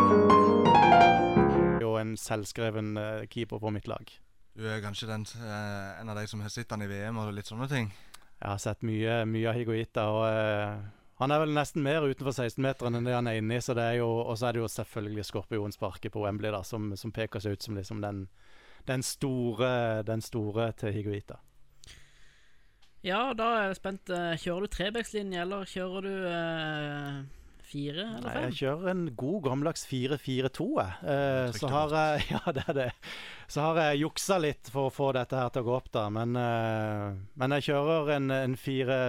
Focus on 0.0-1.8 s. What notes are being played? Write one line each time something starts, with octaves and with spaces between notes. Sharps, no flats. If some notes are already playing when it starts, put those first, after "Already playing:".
Already playing: G2 A#3 C#6
G#3
G2 C6
A#3
G1 A#5
G#5
F3 G5
F5
A#1 G5
F3
C#2
F3